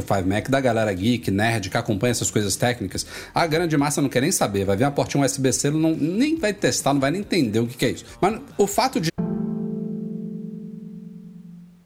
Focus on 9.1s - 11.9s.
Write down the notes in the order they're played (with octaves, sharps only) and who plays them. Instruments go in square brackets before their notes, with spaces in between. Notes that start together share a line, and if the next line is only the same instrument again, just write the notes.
[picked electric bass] E3 F3 G3 A3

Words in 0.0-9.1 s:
5 Mac, da galera geek, nerd, que acompanha essas coisas técnicas, a grande massa não quer nem saber. Vai ver a portinha USB-C, não, nem vai testar, não vai nem entender o que, que é isso. Mas o fato de